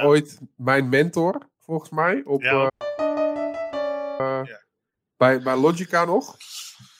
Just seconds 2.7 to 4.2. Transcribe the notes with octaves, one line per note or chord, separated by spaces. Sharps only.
D5
D4 D#5
D#5
E5
E5
C#4 D5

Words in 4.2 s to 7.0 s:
eh, ja. bij, bij Logica nog.